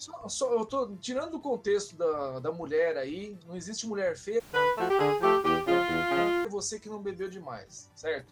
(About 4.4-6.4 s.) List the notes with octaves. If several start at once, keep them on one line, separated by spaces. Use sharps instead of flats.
D3 B4
F3 A3 F#4
G4
D3 G#4
F3 A3 G4
E2 G4
C#3 F3 G#3 F4
E2
C#3 F3 G#3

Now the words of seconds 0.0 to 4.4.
Só, só- eu tô tirando do contexto da, da mulher aí, não existe mulher feia,